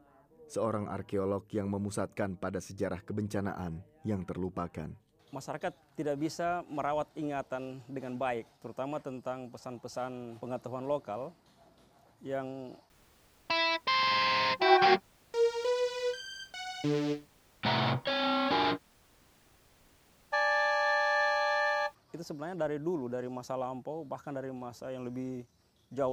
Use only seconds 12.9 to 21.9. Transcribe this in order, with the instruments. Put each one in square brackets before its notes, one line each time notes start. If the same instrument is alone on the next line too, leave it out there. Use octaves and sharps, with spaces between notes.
[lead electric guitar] E4
F#2 C5
[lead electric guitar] E4 [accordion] F#4 G5
[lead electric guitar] G3 A#3
[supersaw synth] A#4
B4
G6
F#5
D3
[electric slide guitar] A2 C3 B4 E5 F#5 A#5
C4 C#5
D4 F4 F#4 A#4 G#5
[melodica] D5 G#5 A5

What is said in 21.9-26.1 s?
itu sebenarnya dari dulu, dari masa lampau, bahkan dari masa yang lebih jauh